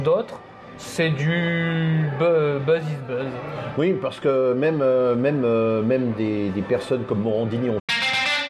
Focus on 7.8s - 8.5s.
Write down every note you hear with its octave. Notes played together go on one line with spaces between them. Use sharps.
A#3
C4
C4
D4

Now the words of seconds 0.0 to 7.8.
d'autres, c'est du bu- buzz is buzz. Oui, parce que même, euh, même, euh, même des, des personnes comme Morandini ont